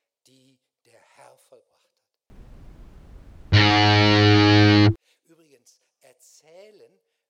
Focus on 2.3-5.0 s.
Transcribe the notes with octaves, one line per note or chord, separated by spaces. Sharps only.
G#2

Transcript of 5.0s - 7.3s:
Übrigens, erzählen